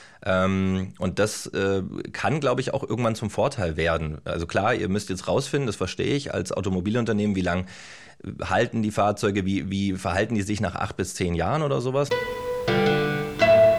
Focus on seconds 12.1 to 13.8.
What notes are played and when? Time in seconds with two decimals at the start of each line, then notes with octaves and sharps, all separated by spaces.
12.11 B4
12.68 D3 G3 F4
12.86 D3
13.39 F#2 A2 E5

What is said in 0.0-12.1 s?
Ähm, und das äh, kann, glaube ich, auch irgendwann zum Vorteil werden. Also klar, ihr müsst jetzt rausfinden, das verstehe ich, als Automobilunternehmen, wie lang halten die Fahrzeuge, wie, wie verhalten die sich nach acht bis zehn Jahren oder sowas,